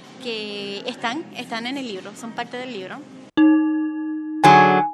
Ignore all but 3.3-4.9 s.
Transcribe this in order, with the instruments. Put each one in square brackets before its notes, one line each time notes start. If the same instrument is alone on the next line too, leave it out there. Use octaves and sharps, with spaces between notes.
[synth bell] D#4
[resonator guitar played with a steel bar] D3 F#3 G#4 [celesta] G#5